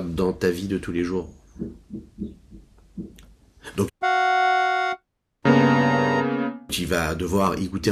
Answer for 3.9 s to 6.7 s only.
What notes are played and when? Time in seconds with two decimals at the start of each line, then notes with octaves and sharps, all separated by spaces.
4.03 F#4 F5 F#5
5.45 G2 C#3 A#3 B3 A#5